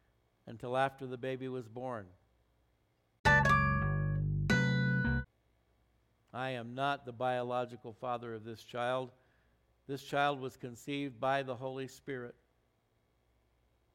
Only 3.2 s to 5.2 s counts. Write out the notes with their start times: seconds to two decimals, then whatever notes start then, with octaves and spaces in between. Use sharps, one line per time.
3.25 F#1 C#2 B4 D5 A5
3.45 C#5 D6
3.81 G1
4.50 C3 F#3 A3 B4
5.04 C2 A#3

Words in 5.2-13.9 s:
I am not the biological father of this child. This child was conceived by the Holy Spirit.